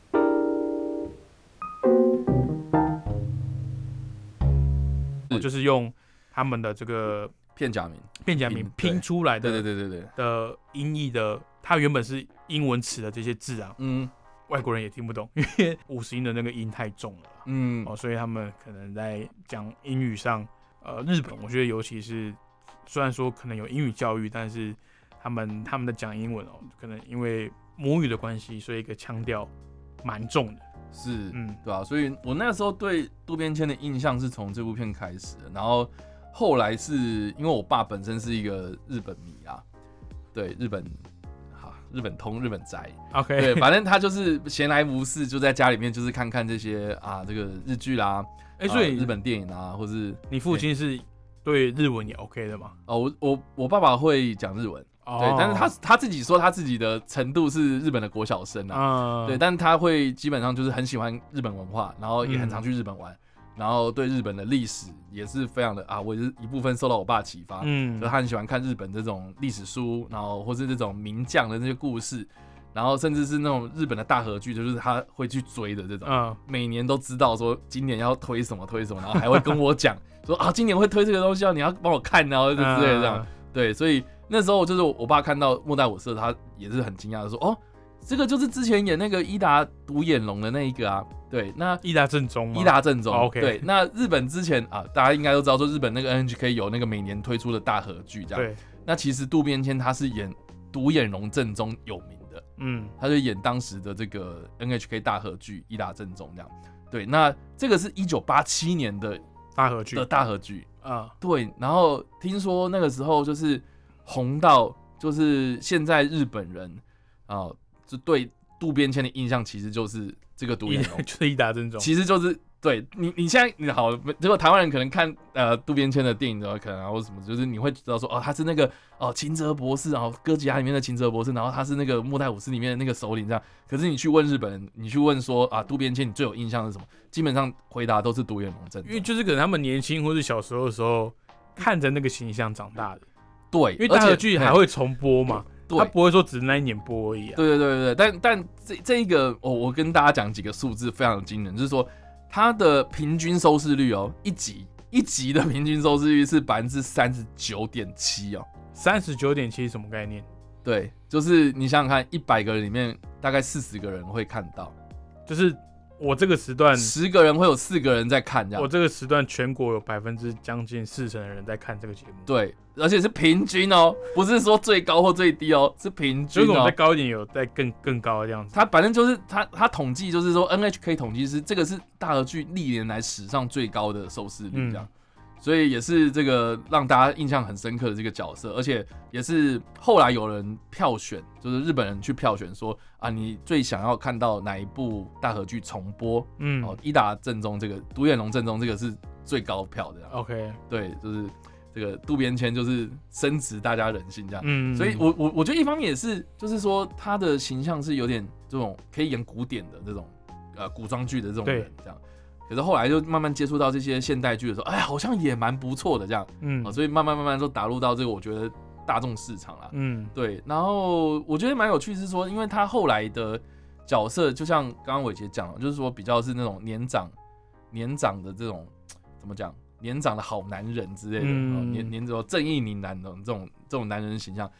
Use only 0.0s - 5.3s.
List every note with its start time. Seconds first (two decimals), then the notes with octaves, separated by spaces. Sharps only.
0.14 D4 E4 G4 G#4 A#4 D5
1.62 D#6
1.83 A#3 B3 F#4 G4 C5
2.28 C2 B2 D#3 G4
2.49 D#3
2.73 C#2 D#3 D#4 F5 G5 A5
3.06 F1 G#2 D4
4.41 C#2 C#3